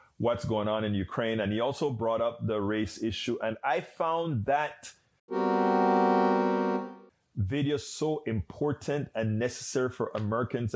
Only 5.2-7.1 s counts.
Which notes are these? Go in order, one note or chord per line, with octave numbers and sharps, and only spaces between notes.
G3 B3 C4 F#4 G4 A#4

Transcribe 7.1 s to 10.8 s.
video so important and necessary for Americans.